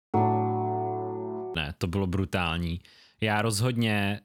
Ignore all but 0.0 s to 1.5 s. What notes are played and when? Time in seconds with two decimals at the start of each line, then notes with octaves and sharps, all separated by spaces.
0.14 A2 F#3 D4